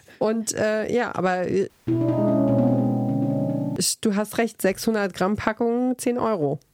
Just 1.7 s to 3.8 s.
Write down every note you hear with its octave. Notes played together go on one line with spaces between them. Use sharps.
B2 E4
D4
D#4
G#3
C#4
B2 C4
B3
C4
G#3 B3
D3 C#4
D#4
D4
F3 A3
D4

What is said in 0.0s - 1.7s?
Und äh, ja, aber